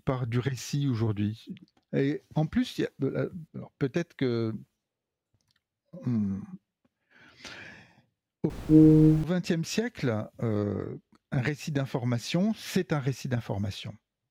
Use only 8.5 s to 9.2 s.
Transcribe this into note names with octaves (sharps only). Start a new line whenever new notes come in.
D#3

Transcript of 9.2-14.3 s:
XXe siècle, euh, un récit d'information, c'est un récit d'information.